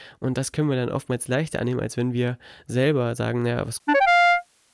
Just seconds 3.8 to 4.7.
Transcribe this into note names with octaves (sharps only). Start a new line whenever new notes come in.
D4
C#5
G5
F5